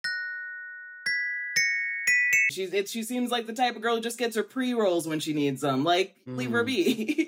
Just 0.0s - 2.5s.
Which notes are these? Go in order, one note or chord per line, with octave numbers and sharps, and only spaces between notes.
F#6 A#6
G#6 B6
A#6 C#7
B6 D#7
C#7 E7